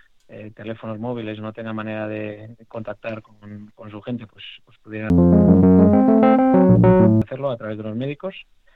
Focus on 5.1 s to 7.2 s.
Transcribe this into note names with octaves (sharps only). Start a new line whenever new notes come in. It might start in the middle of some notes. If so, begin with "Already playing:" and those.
Already playing: F2
F3
G#3
F#2
F#2
G#3
C4
A3
C4
C4
F#3
A#1
F#3
A2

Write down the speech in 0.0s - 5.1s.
eh, teléfonos móviles, no tengan manera de contactar con, con su gente, pues, pues pudieran